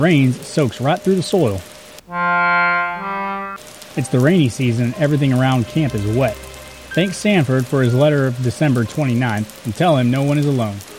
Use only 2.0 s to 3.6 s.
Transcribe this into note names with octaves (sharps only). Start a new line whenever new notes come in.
F3
G3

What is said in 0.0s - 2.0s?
rains, it soaks right through the soil.